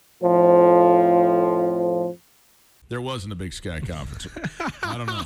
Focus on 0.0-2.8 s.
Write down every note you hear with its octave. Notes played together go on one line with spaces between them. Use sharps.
F2 A2 F3